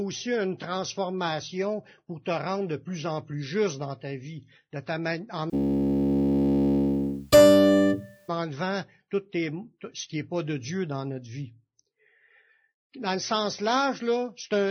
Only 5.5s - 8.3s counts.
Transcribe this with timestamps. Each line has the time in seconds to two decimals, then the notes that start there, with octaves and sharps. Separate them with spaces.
5.52 C#2
7.33 G2 D5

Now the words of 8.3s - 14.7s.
enlevant tout ce qui n'est pas de Dieu dans notre vie. Dans le sens large, là,